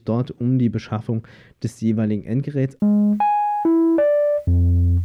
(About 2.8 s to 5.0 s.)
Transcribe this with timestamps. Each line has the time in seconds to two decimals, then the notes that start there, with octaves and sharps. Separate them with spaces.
2.82 G#3
3.20 G#5
3.65 E4
3.98 D5
4.47 F2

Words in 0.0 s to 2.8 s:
dort um die Beschaffung des jeweiligen Endgeräts,